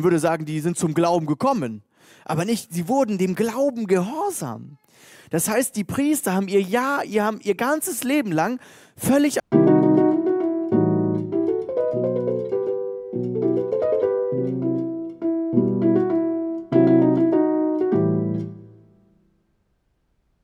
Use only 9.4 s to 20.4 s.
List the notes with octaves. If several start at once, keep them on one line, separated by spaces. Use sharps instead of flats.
C3 D#3 G3 E4 G4
D#4 F#4
D#4 F#4
D#4 F#4
E4
F#4
E4
A2 E3 G3 D#4 F#4
E4 G4
F#4 A4
C5
B4 D#5
B2 F#3 D#5
C5
B4
A4 C5
G4 B4
G4 B4
B2 F#3
A4
E4 G4
G4 B4
A4 C5
B4 D#5
A4 C5
G4 B4
C3
F#3
E4
E4
B2 G3
E4
F#4
E4
C3 F#3 E4
E4
D#4
E4
D#4 F#4
F#4
A2 E3 G3 E4 G4